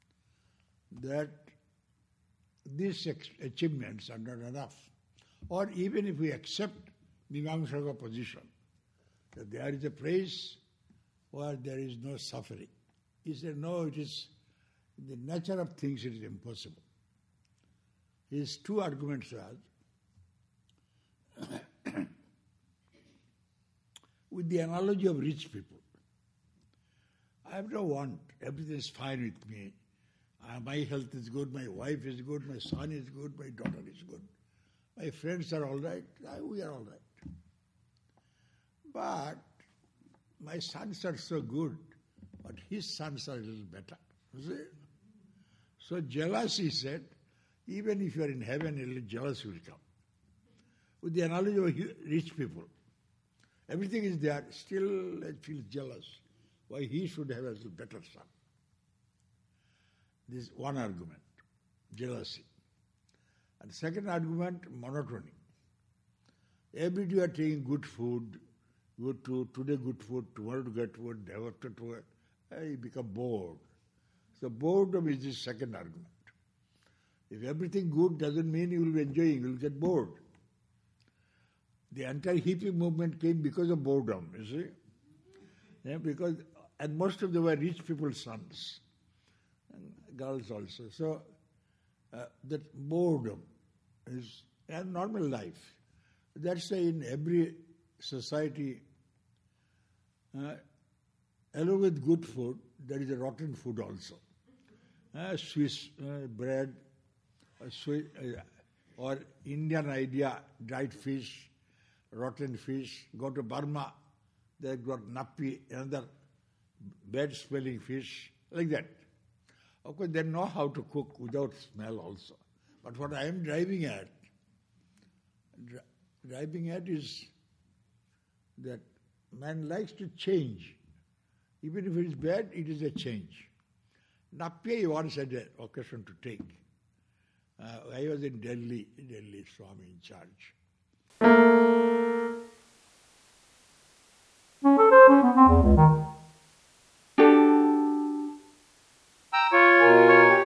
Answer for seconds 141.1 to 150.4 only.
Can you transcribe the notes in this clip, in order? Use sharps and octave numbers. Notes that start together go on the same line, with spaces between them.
A3 A#3
C#4
A4
C5
C#4
B3
C4
E2
C#2
D#3
D4 F#4 G4 A4
G5 A#5 E6
F4 C#5
B2 A#4 G#5
C#5
G4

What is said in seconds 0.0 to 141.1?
that these achievements are not enough. Or even if we accept Mimamsaka position, that there is a place where there is no suffering. He said, no, it is the nature of things it is impossible. His two arguments are with the analogy of rich people. I have no want. Everything is fine with me. Uh, my health is good, my wife is good, my son is good, my daughter is good. My friends are all right, we are all right. But my sons are so good, but his sons are a little better. So jealousy said, even if you are in heaven, a little jealous will come. With the analogy of rich people, everything is there, still I feel jealous. Why he should have a little better son. This is one argument, jealousy. And second argument, monotony. Every day you are taking good food, good to today good food, tomorrow to get food, day after to you become bored. So boredom is the second argument. If everything good doesn't mean you will be enjoying, you will get bored. the entire hippie movement came because of boredom, you see. Yeah, because, and most of them were rich people's sons, and girls also. So, uh, that boredom is a normal life. That's why in every society, uh, along with good food, there is a rotten food also. Uh, Swiss uh, bread, Swiss, uh, or Indian idea, dried fish, rotten fish. Go to Burma, they've got nappi, another bad smelling fish, like that. Of course, they know how to cook without smell also. But what I am driving at, dri- driving at is that man likes to change. Even if it is bad, it is a change. Nappi once had an occasion to take. Uh, I was in Delhi, Delhi Swami in charge.